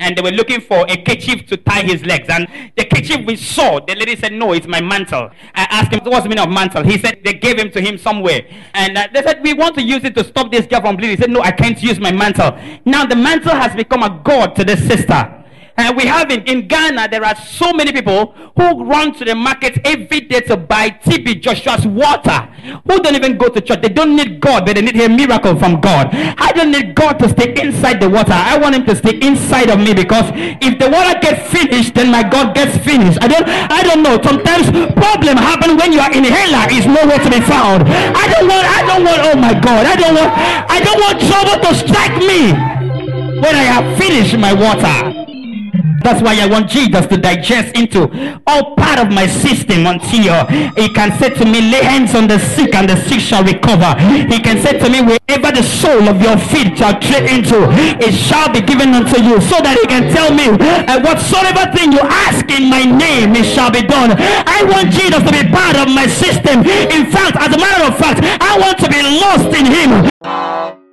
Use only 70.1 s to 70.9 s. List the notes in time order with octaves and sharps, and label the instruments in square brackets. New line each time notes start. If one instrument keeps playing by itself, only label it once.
[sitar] F#2 [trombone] E3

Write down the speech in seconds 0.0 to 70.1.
And they were looking for a kerchief to tie his legs. And the kerchief we saw, the lady said, No, it's my mantle. I asked him, What's the meaning of mantle? He said, They gave him to him somewhere. And uh, they said, We want to use it to stop this girl from bleeding. He said, No, I can't use my mantle. Now the mantle has become a god to this sister. And we have in, in Ghana, there are so many people who run to the market every day to buy TB Joshua's water, who don't even go to church. They don't need God, but they need a miracle from God. I don't need God to stay inside the water. I want him to stay inside of me because if the water gets finished, then my God gets finished. I don't I don't know. Sometimes problem happen when your inhaler is nowhere to be found. I don't want I don't want oh my God. I don't want I don't want trouble to strike me when I have finished my water. That's why I want Jesus to digest into all part of my system until he can say to me, lay hands on the sick and the sick shall recover. He can say to me, wherever the sole of your feet shall tread into, it shall be given unto you. So that he can tell me, uh, whatsoever thing you ask in my name, it shall be done. I want Jesus to be part of my system. In fact, as a matter of fact, I want to be lost in him